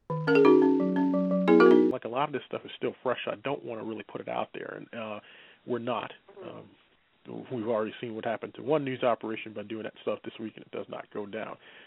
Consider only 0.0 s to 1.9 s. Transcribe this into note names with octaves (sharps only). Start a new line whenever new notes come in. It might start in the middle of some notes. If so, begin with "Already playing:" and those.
D#3
C#4 A#4
G#4
C#4 D#4 F#4
C#4
F#3
C#4
F#3
F#3
B3 E4 G#4
F#4 A#4
B3 D#4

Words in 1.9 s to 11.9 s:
like a lot of this stuff is still fresh. I don't want to really put it out there, and uh, we're not. Um, we've already seen what happened to one news operation by doing that stuff this week, and it does not go down.